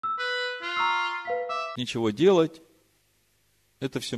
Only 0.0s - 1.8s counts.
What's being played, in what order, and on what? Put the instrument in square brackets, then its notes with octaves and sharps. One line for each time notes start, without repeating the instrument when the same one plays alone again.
[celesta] E6
[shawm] B4
[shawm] F4 [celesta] F#6
[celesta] A#5 C#6 E6
B4 F5 B6
[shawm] E5 [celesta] D6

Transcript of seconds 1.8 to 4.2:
ничего делать, это все